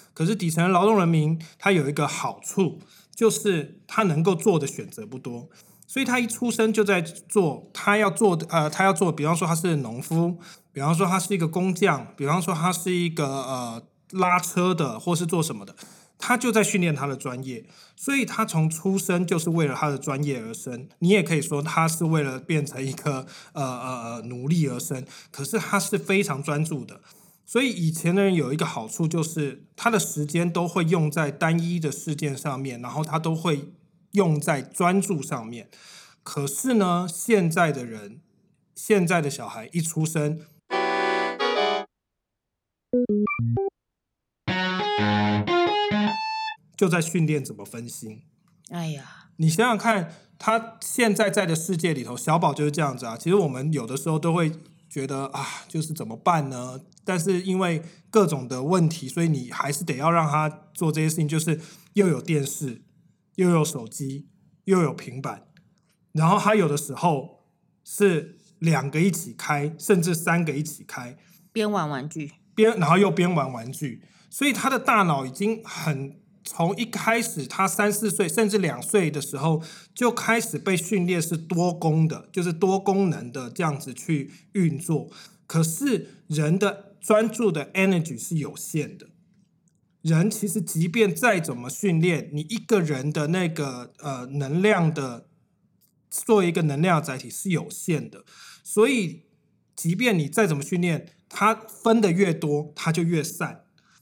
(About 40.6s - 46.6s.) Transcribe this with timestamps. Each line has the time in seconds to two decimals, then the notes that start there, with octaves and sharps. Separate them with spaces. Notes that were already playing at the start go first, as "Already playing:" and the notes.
40.71 F#3 B3 D4 E4 F#4 G4
41.40 B3 C#4 F#4 G#4 A#4
41.56 G3 G#3 E4 G#4 D5 F#5
42.93 B3
43.09 G#3
43.27 D6
43.39 A#2
43.57 G4
44.49 F#3
44.80 G#4
44.98 G#2
45.48 F4
45.67 G#4
45.91 G#3
46.08 A5